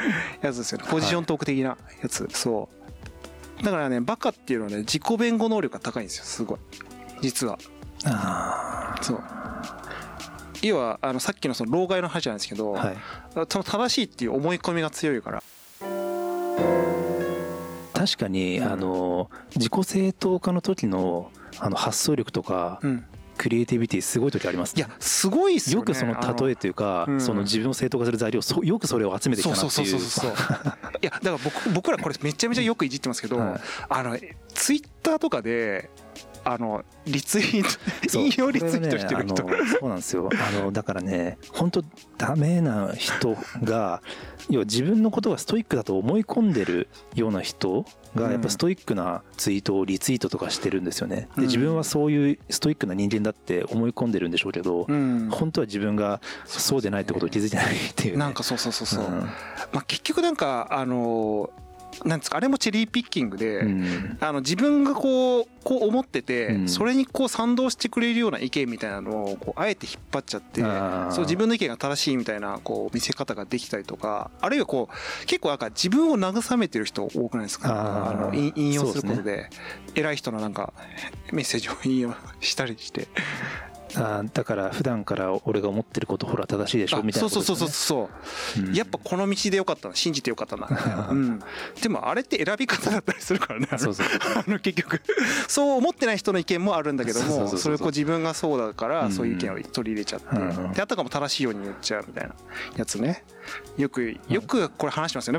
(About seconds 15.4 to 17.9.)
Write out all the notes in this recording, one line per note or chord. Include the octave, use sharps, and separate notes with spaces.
G3 D4 F4 D5
F2 E3 F#3 E4 C5
C#5